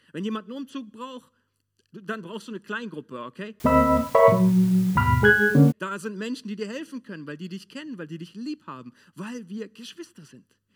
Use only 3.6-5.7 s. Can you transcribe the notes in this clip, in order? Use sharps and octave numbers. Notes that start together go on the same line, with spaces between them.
D2 A#3 C4 D#5 B5 E6
A#4 C#5 E5 B5 C#6
A#2 F#3
D#2 G#2 B2 B5 F6
G#3 G#4 F#6 G#6
D3 A#3 C#4